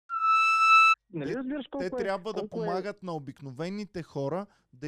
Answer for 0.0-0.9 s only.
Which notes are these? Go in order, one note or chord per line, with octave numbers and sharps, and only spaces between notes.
E6